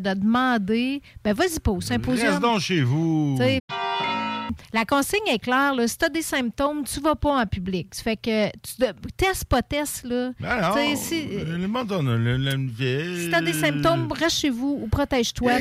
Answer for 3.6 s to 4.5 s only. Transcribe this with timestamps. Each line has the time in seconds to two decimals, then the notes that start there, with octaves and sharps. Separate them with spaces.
3.70 G4 B4 F5 A#5
4.00 A1 E6 C7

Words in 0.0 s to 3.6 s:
de demander, ben vas-y, pose, symposium. Reste donc chez vous.